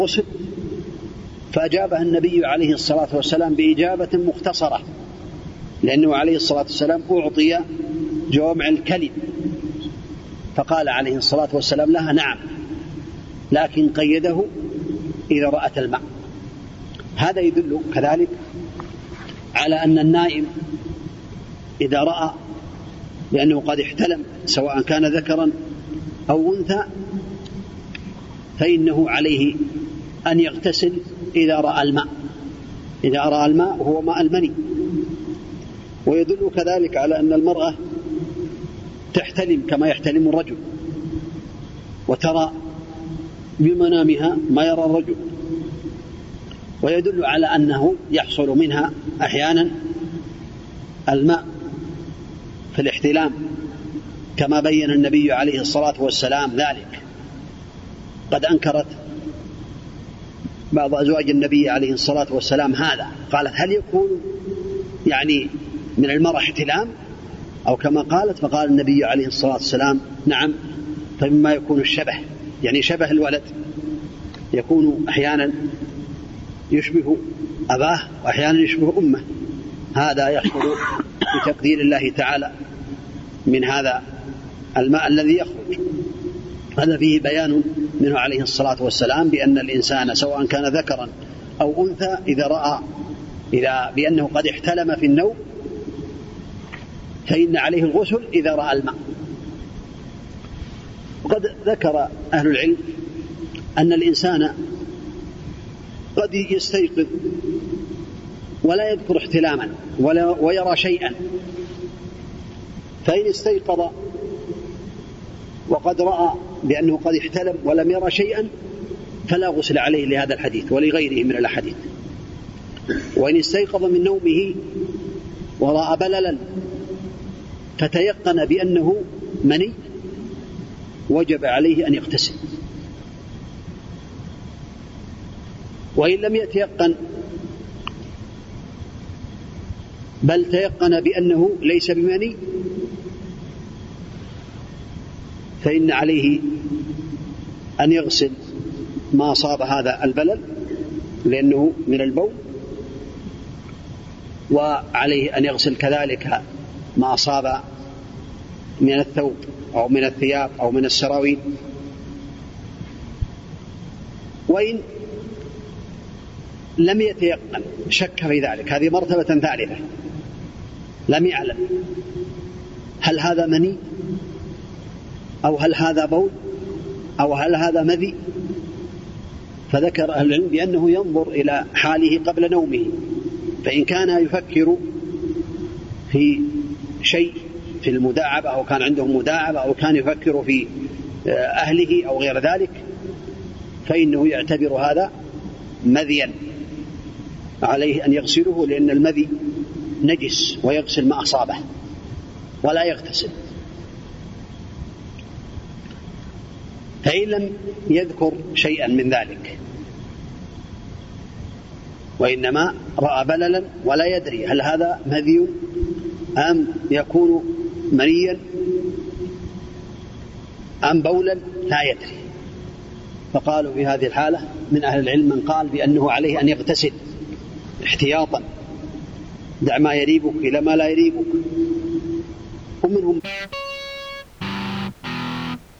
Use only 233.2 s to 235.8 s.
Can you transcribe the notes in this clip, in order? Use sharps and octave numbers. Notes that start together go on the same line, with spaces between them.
G3
C#5
G2 B2
E2 B2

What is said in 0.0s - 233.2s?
غسل فأجابها النبي عليه الصلاة والسلام بإجابة مختصرة لأنه عليه الصلاة والسلام أعطي جوامع الكلم. فقال عليه الصلاة والسلام لها نعم لكن قيده إذا رأت الماء. هذا يدل كذلك على أن النائم إذا رأى بأنه قد احتلم سواء كان ذكرا أو أنثى فإنه عليه أن يغتسل إذا رأى الماء. إذا رأى الماء وهو ماء المني. ويدل كذلك على أن المرأة تحتلم كما يحتلم الرجل وترى بمنامها ما يرى الرجل. ويدل على أنه يحصل منها أحيانا الماء في الاحتلام كما بين النبي عليه الصلاة والسلام ذلك. قد أنكرت بعض أزواج النبي عليه الصلاة والسلام هذا. قالت هل يكون يعني من المرأة احتلام؟ أو كما قالت فقال النبي عليه الصلاة والسلام نعم فمما يكون الشبه يعني شبه الولد يكون أحيانا يشبه أباه وأحيانا يشبه أمه. هذا يحصل بتقدير الله تعالى من هذا الماء الذي يخرج. هذا فيه بيان منه عليه الصلاة والسلام بأن الإنسان سواء كان ذكرا أو أنثى إذا رأى إذا بأنه قد احتلم في النوم فإن عليه الغسل إذا رأى الماء. وقد ذكر أهل العلم أن الإنسان قد يستيقظ ولا يذكر احتلاما ولا ويرى شيئا. فإن استيقظ وقد رأى بأنه قد احتلم ولم يرى شيئا فلا غسل عليه لهذا الحديث ولغيره من الأحاديث. وإن استيقظ من نومه ورأى بللا فتيقن بأنه مني وجب عليه أن يغتسل. وإن لم يتيقن بل تيقن بأنه ليس بمني فإن عليه أن يغسل ما أصاب هذا البلل لأنه من البول وعليه أن يغسل كذلك ما أصاب من الثوب أو من الثياب أو من السراويل. وإن لم يتيقن شك في ذلك. هذه مرتبة ثالثة. لم يعلم. هل هذا مني؟ أو هل هذا بول؟ أو هل هذا مذي؟ فذكر أهل العلم بأنه ينظر إلى حاله قبل نومه. فإن كان يفكر في شيء في المداعبة أو كان عنده مداعبة أو كان يفكر في آه، أهله أو غير ذلك فإنه يعتبر هذا مذيا. عليه أن يغسله لأن المذي نجس ويغسل ما أصابه ولا يغتسل. فإن لم يذكر شيئا من ذلك وإنما رأى بللا ولا يدري هل هذا مذي أم يكون منيا أم بولا لا يدري. فقالوا في هذه الحالة من أهل العلم من قال بأنه عليه أن يغتسل احتياطا. دع ما يريبك إلى ما لا يريبك. ومنهم